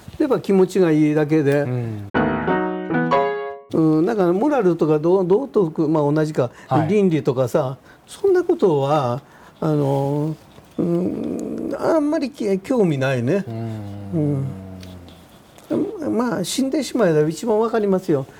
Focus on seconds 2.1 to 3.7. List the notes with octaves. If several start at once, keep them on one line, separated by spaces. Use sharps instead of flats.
A1 D#2 A3 B3 F#6
F#3 D#4
E3 B3
G#4 C#5 F5 B5 C#6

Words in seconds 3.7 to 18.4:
うん。だからモラルとか道道徳、まあ、同じか、はい。倫理とかさそんなことはあの、うん、あんまりき興味ないね。うん。まあ死んでしまえば一番わかりますよ。